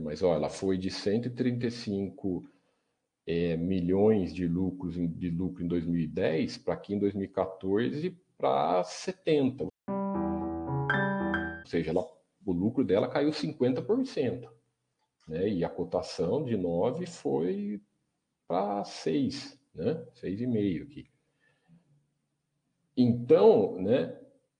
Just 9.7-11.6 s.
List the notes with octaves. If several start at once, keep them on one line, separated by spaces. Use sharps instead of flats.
G3
E2
E2
C#3
G6
G3 A6
E2
G6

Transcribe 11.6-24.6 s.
seja, ela, o lucro dela caiu 50%. Né? E a cotação de 9 foi para 6, né? 6,5 aqui. Então, né,